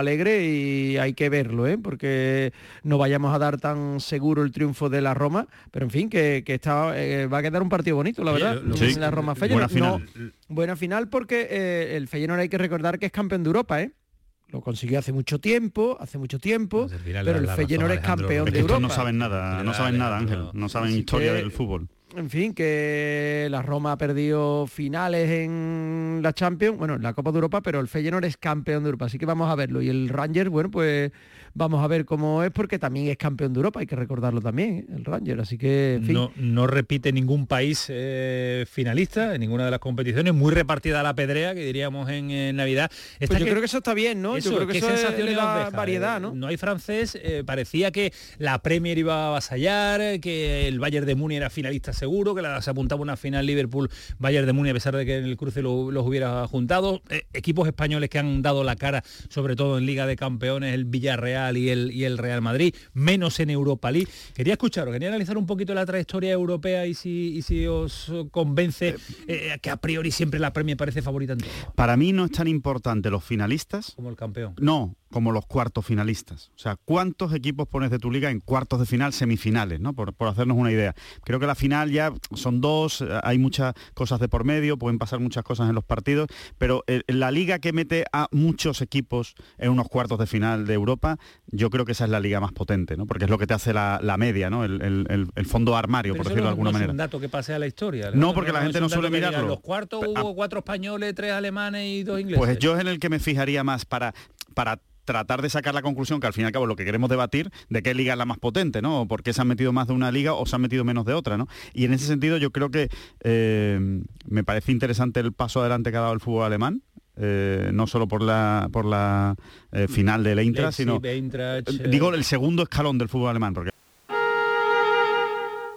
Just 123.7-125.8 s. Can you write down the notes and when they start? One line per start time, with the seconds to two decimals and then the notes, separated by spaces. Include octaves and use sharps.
124.10 G#4 A#4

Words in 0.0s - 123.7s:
alegre y hay que verlo, ¿eh? porque no vayamos a dar tan seguro el triunfo de la Roma, pero en fin, que, que está, eh, va a quedar un partido bonito, la verdad, lo- Sí. la Roma Buena Feyenoord. final. No, buena final porque eh, el Feyenoord hay que recordar que es campeón de Europa, ¿eh? Lo consiguió hace mucho tiempo, hace mucho tiempo, pero el Feyenoord es campeón. Es de que estos Europa. no saben nada, no saben nada, Ángel. No saben Así historia que- del fútbol. En fin, que la Roma ha perdido finales en la Champions, bueno, en la Copa de Europa, pero el Feyenoord es campeón de Europa, así que vamos a verlo. Y el Ranger, bueno, pues vamos a ver cómo es, porque también es campeón de Europa, hay que recordarlo también, ¿eh? el Ranger. Así que, en fin, No, no repite ningún país eh, finalista en ninguna de las competiciones, muy repartida la pedrea, que diríamos en, Navidad. Esta pues yo creo que eso está bien, ¿no? Eso, yo creo que ¿qué eso sensaciones le da deja? variedad, Eh, ¿no? No hay francés, eh, parecía que la Premier iba a avasallar, que el Bayern de Múnich era finalista seguro, que la, se apuntaba una final Liverpool-Bayern de Múnich a pesar de que en el cruce lo- los hubiera juntado. Eh, equipos españoles que han dado la cara, sobre todo en Liga de Campeones, el Villarreal y el, y el Real Madrid, menos en Europa League. Quería escucharos, quería analizar un poquito la trayectoria europea y si, y si os convence eh, que a priori siempre la Premier parece favorita en todo, Para mí no es tan importante los finalistas como el campeón. No, como los cuartos finalistas. O sea, ¿cuántos equipos pones de tu liga en cuartos de final, semifinales, ¿no? Por, por hacernos una idea. Creo que la final ya son dos, eh, hay muchas cosas de por medio, pueden pasar muchas cosas en los partidos, pero eh, la liga que mete a muchos equipos en unos cuartos de final de Europa, yo creo que esa es la liga más potente, ¿no? Porque es lo que te hace la, la media, ¿no? El, el- fondo armario, Pero por decirlo de alguna no manera. es un dato que pase a la historia. No, porque la gente no suele mirarlo. En los cuartos Pe- hubo ah. cuatro españoles, tres alemanes y dos ingleses. Pues yo es en el que me fijaría más para, para tratar de sacar la conclusión que al fin y al cabo lo que queremos debatir de qué liga es la más potente, ¿no? O por qué se han metido más de una liga o se han metido menos de otra, ¿no? Y en ese sentido yo creo que eh, me parece interesante el paso adelante que ha dado el fútbol alemán. Eh, no solo por la por la eh, final del Eintracht, sino Eintracht, eh, Digo el segundo escalón del fútbol alemán, porque